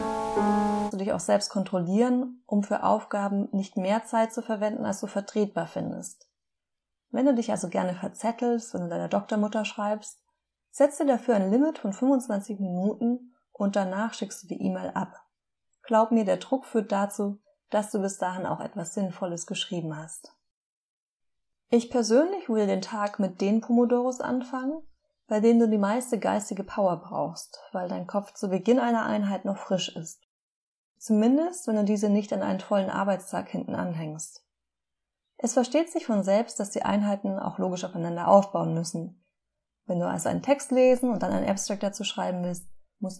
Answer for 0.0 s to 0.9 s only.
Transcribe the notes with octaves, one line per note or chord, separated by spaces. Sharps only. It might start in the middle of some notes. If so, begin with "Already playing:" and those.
Already playing: A3 C#4
G#3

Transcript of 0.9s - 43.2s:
du dich auch selbst kontrollieren, um für Aufgaben nicht mehr Zeit zu verwenden, als du vertretbar findest. Wenn du dich also gerne verzettelst, wenn du deiner Doktormutter schreibst, setz dir dafür ein Limit von 25 Minuten und danach schickst du die E-Mail ab. Glaub mir, der Druck führt dazu, dass du bis dahin auch etwas Sinnvolles geschrieben hast. Ich persönlich würde den Tag mit den Pomodoros anfangen, bei denen du die meiste geistige Power brauchst, weil dein Kopf zu Beginn einer Einheit noch frisch ist. Zumindest, wenn du diese nicht an einen vollen Arbeitstag hinten anhängst. Es versteht sich von selbst, dass die Einheiten auch logisch aufeinander aufbauen müssen. Wenn du also einen Text lesen und dann einen Abstract dazu schreiben willst, musst